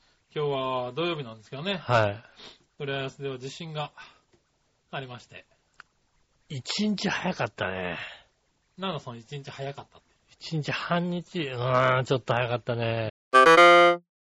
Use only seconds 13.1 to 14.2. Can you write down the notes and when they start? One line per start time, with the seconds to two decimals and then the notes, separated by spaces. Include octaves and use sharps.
13.34 C3
13.46 E3
13.57 F3